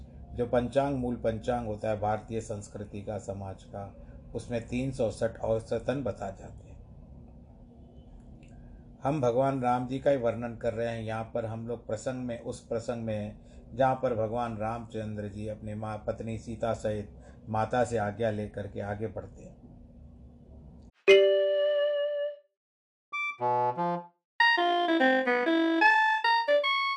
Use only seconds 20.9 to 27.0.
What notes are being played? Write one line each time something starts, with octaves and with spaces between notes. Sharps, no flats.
G4 D5 C7 F#7
D6
B2
F3
A#5
F4
E4
C4
B3
E4
A5
A#5
D5
C#6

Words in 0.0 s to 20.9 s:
जो पंचांग, मूल पंचांग होता है, भारतीय संस्कृति का, समाज का, उसमें तीन सौ सठ औसतन बता जाते हैं। हम भगवान राम जी का ही वर्णन कर रहे हैं। यहाँ पर हम लोग प्रसंग में, उस प्रसंग में जहाँ पर भगवान रामचंद्र जी अपनी माँ, पत्नी सीता सहित माता से आज्ञा लेकर के आगे बढ़ते हैं।